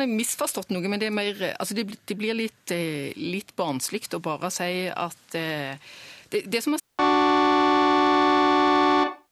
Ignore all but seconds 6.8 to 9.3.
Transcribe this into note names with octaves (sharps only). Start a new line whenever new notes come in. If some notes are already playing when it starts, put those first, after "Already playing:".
D4 F#4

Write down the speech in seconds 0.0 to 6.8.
han har misforstått noe, men det, er mer, altså det, det blir litt, eh, litt barnslig å bare si at eh, det, som å